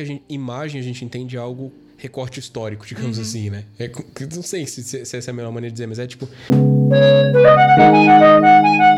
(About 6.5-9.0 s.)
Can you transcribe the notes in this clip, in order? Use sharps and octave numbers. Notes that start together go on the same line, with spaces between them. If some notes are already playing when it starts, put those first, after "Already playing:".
Already playing: C#3 G#3 B3
C#5
B4
D#5
F#5
F#5
D#3 G#3 D#4 F#5
G#5
F#5
D#5
F#5
G#5
F#5